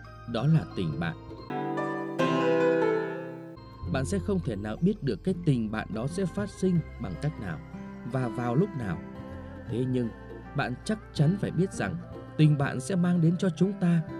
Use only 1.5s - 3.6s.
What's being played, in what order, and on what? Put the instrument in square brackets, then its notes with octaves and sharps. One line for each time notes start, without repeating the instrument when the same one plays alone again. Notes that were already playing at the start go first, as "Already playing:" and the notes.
Already playing: [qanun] D3 G3 B3 E4
[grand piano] D5
[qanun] C3 E3 G3 C4 [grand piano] C5
[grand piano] B4
B4
A4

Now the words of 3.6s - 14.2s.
Bạn sẽ không thể nào biết được cái tình bạn đó sẽ phát sinh bằng cách nào và vào lúc nào. Thế nhưng, bạn chắc chắn phải biết rằng tình bạn sẽ mang đến cho chúng ta